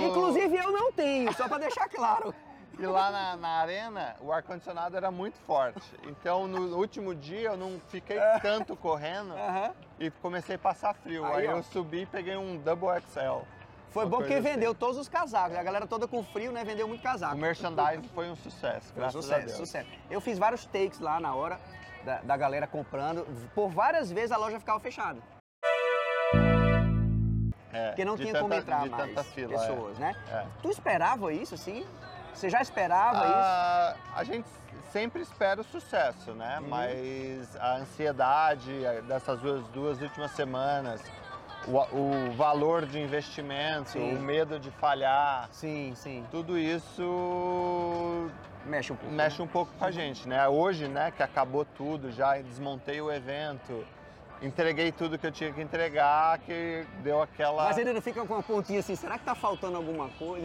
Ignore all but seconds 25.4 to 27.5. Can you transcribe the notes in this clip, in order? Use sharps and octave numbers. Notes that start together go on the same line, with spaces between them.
B4 D5 E5
A1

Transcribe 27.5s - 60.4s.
É, porque não tinha tanta, como entrar mais fila, pessoas, é. né? É. Tu esperava isso, assim? Você já esperava ah, isso? A gente sempre espera o sucesso, né? Uhum. Mas a ansiedade dessas duas, duas últimas semanas, o, o valor de investimento, sim. o medo de falhar. Sim, sim. Tudo isso mexe um pouco, mexe né? um pouco com a gente, né? Hoje, né, que acabou tudo, já desmontei o evento entreguei tudo que eu tinha que entregar, que deu aquela. Mas ainda não fica com uma pontinha assim, será que tá faltando alguma coisa?